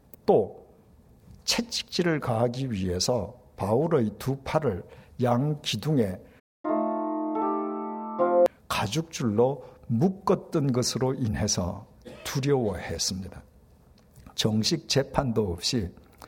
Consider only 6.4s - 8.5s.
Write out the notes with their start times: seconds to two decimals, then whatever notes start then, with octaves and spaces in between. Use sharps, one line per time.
6.64 A3 D#4 F4
7.35 A4
7.42 G4
8.19 F3 C4 F4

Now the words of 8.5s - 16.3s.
가죽줄로 묶었던 것으로 인해서 두려워했습니다. 정식 재판도 없이